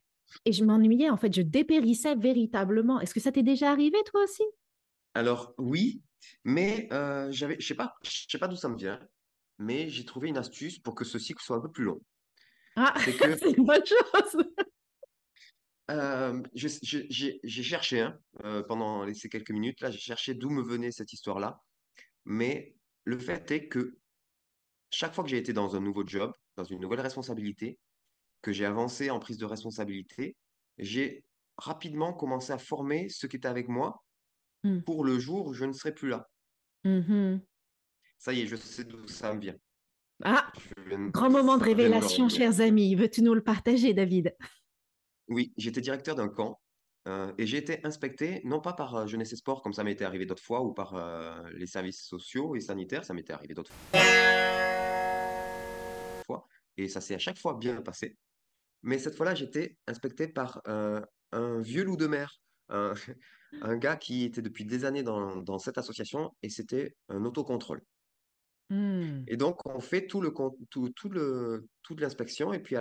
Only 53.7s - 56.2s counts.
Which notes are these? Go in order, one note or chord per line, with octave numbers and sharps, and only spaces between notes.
F#3 A#3